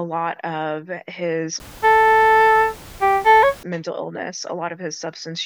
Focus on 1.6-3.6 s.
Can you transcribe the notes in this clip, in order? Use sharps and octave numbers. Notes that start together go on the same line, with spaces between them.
A4
G4
A4
C#5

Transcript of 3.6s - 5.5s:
mental illness, a lot of his substance